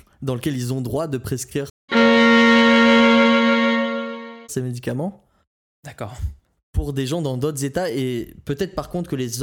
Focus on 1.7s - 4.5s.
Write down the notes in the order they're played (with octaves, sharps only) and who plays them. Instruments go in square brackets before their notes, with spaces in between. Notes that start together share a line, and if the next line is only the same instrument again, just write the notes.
[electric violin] A#3 C#5